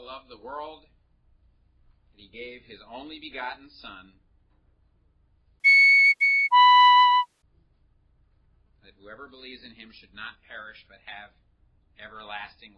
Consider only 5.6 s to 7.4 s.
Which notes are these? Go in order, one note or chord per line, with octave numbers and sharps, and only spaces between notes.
C#7
C#7
B5